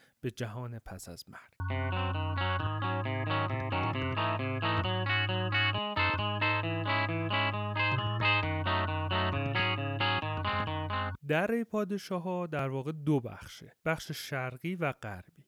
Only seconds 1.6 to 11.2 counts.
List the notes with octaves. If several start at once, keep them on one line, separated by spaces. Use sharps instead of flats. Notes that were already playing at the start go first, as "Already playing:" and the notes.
Already playing: F#2
C3
F#3 C4
D#3
F#3 C#4
G#2 D#3
F#3 C#4
C3
D#3 F#3 C#4
A2 C3
G#2
F#2 D#3 F#3 C#4
A2
G#2 C3
F#2
G#2 E3 A3 D#4
C3
E3 A3 D#4
F#2
G#2 F#3
C#4 F#4
F#3
C#4 F#4
G#3
F#2 D#4 A4 C5
F#2
G#2 G#3
D#4 A4 C5
E3
G#3 C#4 E4
E3
G#3 C#4 E4
G#3
D#4 G#4 C5
C3
A2 G#3
G#2 D#4 G#4 C5
F#2 D#3
F#3 A3 D#4
D#3
F#3 A3 D#4
G#2 C#3
A2
G#2 F#3 C#4 G#4
C#3
F#3 C#4 G#4
G#2 D#3
F#2
G#3 C4
F#2
G#2
F#2 D#3
G#3 C4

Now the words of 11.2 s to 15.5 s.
در پادشاه ها در واقع دو بخشه بخش شرقی و غربی.